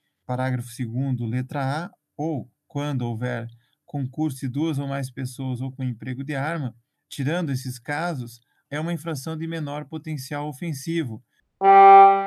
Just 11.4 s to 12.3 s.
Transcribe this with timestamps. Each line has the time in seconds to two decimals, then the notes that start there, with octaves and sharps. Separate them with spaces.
11.62 G3